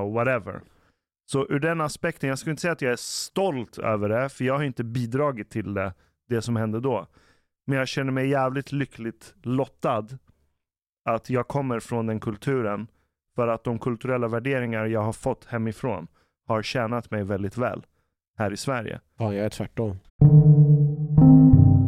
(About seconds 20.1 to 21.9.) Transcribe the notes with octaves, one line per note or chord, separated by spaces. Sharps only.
D3 D#3
D#3 C4
G2 C3 D#3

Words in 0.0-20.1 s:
och whatever. Så ur den aspekten, jag skulle inte säga att jag är stolt över det, för jag har inte bidragit till det, det som hände då. Men jag känner mig jävligt lyckligt lottad att jag kommer från den kulturen för att de kulturella värderingar jag har fått hemifrån har tjänat mig väldigt väl här i Sverige. Ja, jag är tvärtom.